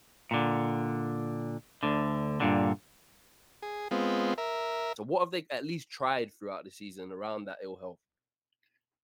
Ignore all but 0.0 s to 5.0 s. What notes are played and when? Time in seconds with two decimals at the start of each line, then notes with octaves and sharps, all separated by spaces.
0.31 A#2 D3
1.83 D2 D3
2.40 G2 A#2 D3
3.63 G#4
3.91 G#3 B3 C4 F4
4.38 A#4 E5